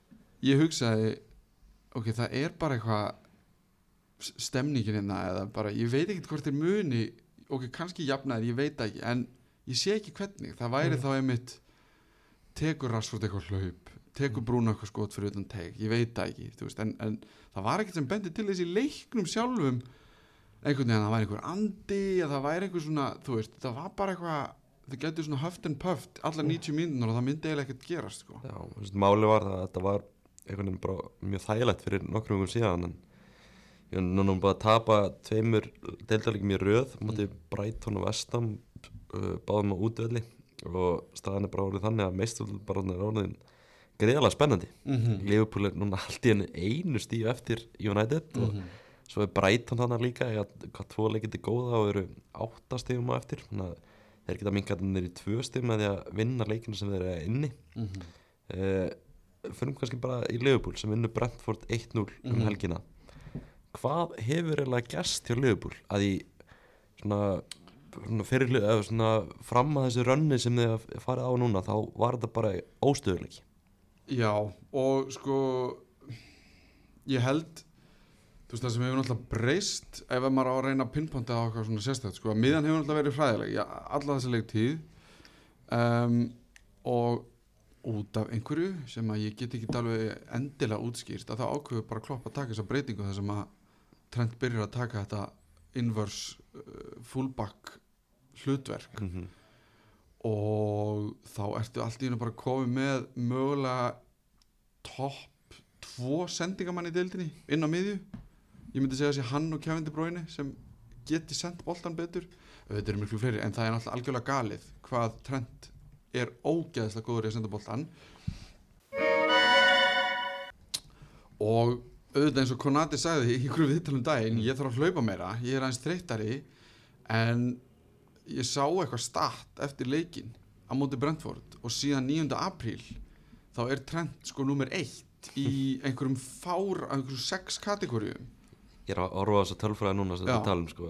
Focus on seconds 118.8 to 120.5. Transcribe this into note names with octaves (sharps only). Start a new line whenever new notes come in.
D#4 A#4 C#5
C#5 F#5 B5 F#6 A6 A#6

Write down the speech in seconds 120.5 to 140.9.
og auðvitað eins og Konati sagði í ykkur viðtalum daginn ég þarf að hlaupa meira, ég er aðeins þreyttari en ég sá eitthvað start eftir leikin á móti Brentford og síðan 9. apríl þá er Trent sko nummer 1 í einhverjum fár einhverjum sex kategórium Ég er að horfa á þess að tölfræða núna sem þetta tala um sko.